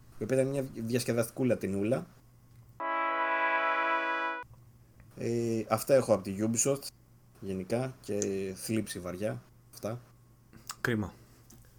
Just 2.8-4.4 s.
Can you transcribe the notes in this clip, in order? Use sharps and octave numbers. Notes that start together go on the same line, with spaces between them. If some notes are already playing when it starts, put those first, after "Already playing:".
Already playing: G#3 C#4 E4
B4